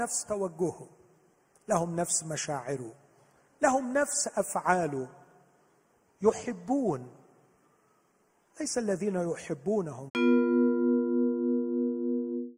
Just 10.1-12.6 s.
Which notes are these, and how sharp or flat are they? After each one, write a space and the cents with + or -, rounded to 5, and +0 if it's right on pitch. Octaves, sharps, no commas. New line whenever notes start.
B3 +0 F4 +0 A#4 +25